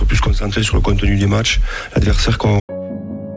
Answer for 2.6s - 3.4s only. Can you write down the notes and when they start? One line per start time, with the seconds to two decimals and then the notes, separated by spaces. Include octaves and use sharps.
2.69 F#2 C#5
2.90 G#1
3.10 G#1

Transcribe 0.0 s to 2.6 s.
plus concentré sur le contenu des matchs, l'adversaire qu'on